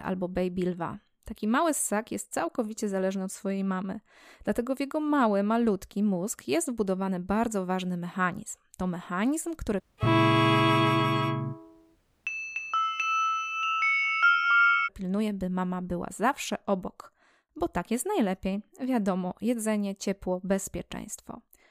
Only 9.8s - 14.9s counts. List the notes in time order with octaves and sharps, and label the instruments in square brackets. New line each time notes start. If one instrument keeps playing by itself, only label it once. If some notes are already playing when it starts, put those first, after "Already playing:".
[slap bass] A#2 C#3 G#3 [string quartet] E4 G#4 C#6
[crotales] E7
E7
E6
E7
F7
C#7
F6
D6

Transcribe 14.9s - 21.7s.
pilnuje, by mama była zawsze obok. Bo tak jest najlepiej. Wiadomo, jedzenie, ciepło, bezpieczeństwo.